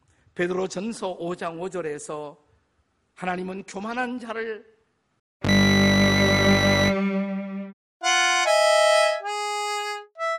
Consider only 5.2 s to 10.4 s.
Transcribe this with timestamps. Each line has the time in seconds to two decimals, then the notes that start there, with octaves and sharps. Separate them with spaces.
5.44 G1 G3 B6
8.04 F4 F#5
8.46 D#5 E5 G#5
9.23 G#4
10.18 E5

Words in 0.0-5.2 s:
베드로 전서 5장 5절에서 하나님은 교만한 자를